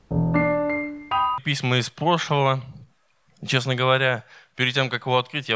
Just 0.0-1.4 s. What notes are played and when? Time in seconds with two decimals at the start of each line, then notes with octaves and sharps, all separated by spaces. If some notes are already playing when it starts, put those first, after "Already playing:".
0.11 E1
0.34 D4 C7
0.70 C7
1.11 G5 B5 D#6 F7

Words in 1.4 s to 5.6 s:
письма из прошлого. Честно говоря, перед тем, как его открыть, я